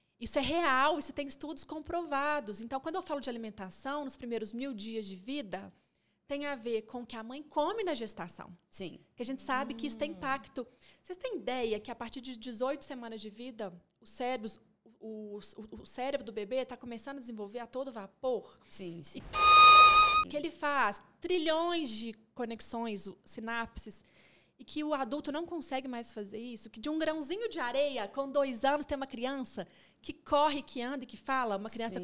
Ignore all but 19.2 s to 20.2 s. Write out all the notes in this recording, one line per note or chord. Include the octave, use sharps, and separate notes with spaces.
D#6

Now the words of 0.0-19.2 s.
Isso é real, isso tem estudos comprovados. Então, quando eu falo de alimentação, nos primeiros mil dias de vida, tem a ver com o que a mãe come na gestação. Sim. Que a gente sabe que isso tem impacto. Vocês têm ideia que a partir de 18 semanas de vida, os cérebros, o, o- o cérebro do bebê está começando a desenvolver a todo vapor? Sim, sim.